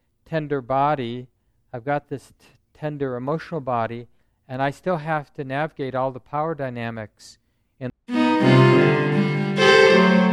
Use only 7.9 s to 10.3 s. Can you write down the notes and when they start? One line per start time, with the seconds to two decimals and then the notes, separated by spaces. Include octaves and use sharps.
8.10 B3 D#4
8.41 C3 G3 F4
8.77 D3
9.13 G3
9.58 G4 A4 C5
9.93 F#3 A3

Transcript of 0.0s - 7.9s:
tender body I've got this t- tender emotional body, and I still have to navigate all the power dynamics in